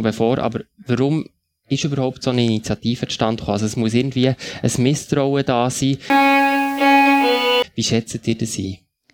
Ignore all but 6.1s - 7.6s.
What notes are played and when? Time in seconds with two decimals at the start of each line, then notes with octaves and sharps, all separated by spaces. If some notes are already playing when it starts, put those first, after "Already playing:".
Already playing: C#4
6.78 C#4
7.22 B3